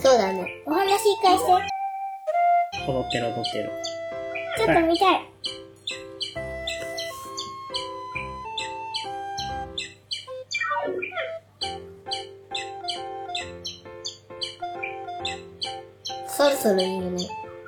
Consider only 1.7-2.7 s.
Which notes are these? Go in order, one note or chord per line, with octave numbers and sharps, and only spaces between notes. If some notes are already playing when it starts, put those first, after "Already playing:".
Already playing: G5
D#5
F5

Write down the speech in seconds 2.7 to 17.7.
踊ってる踊ってる。ちょっと見たい。そろそろいいよね。